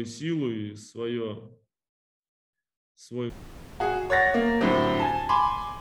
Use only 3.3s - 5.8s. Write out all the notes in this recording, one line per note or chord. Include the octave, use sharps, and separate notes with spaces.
F#4 G#4
C#5 F#5 A6 A#6
A#3
A2 D3 F#3 C4 G4
G#5 A5
G#5 B5 C6 D6